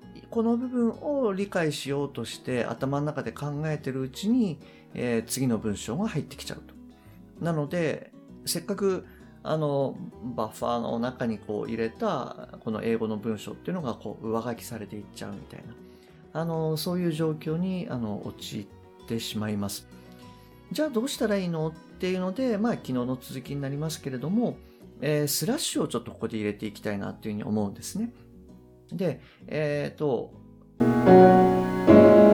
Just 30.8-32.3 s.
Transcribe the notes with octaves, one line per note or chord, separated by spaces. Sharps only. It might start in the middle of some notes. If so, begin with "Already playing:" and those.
Already playing: B2 A#3 E4 G#4
F#3 C#4 F#4
A#2 G#3 C#4 E4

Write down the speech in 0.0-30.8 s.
この部分を理解しようとして頭の中で考えてるうちに、えー次の文章が入ってきちゃうと。なので、せっかく、あの、バッファーの中にこう入れた、この英語の文章っていうのがこう上書きされていっちゃうみたいな。あの、そういう状況に、あの、陥ってしまいます。じゃあどうしたらいいのっていうので、まあ昨日の続きになりますけれども、えー、スラッシュをちょっとここで入れていきたいなっていうふうに思うんですね。で、えっ、ー、と、